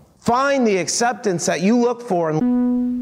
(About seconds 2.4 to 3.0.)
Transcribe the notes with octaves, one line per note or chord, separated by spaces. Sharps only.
B3